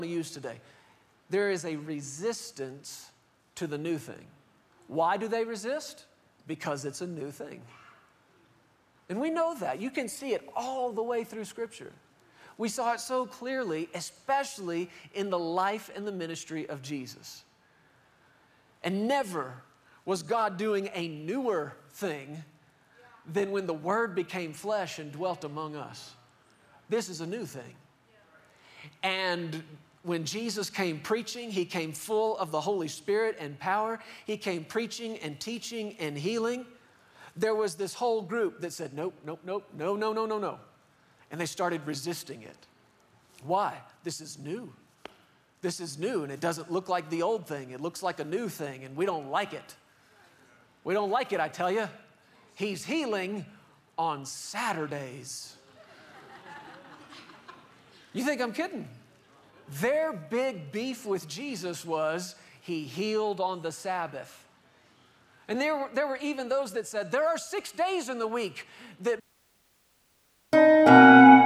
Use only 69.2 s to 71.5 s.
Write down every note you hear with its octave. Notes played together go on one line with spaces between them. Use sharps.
D#4
B2 A#3 C4 F#5 G#5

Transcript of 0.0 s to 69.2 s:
to use today. There is a resistance to the new thing. Why do they resist? Because it's a new thing. And we know that. You can see it all the way through Scripture. We saw it so clearly, especially in the life and the ministry of Jesus. And never was God doing a newer thing than when the Word became flesh and dwelt among us. This is a new thing. And when Jesus came preaching, he came full of the Holy Spirit and power. He came preaching and teaching and healing. There was this whole group that said, Nope, nope, nope, no, no, no, no, no. And they started resisting it. Why? This is new. This is new, and it doesn't look like the old thing. It looks like a new thing, and we don't like it. We don't like it, I tell you. He's healing on Saturdays. You think I'm kidding? Their big beef with Jesus was he healed on the Sabbath. And there were, there were even those that said, there are six days in the week that